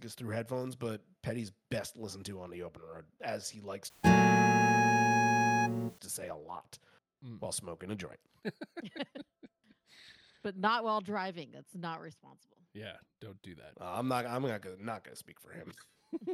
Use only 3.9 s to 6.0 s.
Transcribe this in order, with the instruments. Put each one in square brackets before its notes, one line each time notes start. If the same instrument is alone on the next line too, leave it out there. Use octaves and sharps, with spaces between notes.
[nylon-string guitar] A#2 F#3 A3 [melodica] G#5